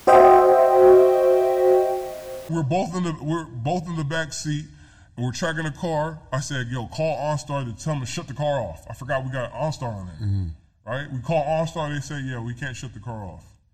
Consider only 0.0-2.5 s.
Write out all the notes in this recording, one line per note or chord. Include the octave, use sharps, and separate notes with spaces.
F#4 C5 D#5 E5 G5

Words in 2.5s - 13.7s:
We're both in the we're both in the back seat. And we're tracking the car. I said, "Yo, call OnStar to tell them to shut the car off." I forgot we got OnStar on there. Mm-hmm right? We call OnStar, they say, yeah, we can't shut the car off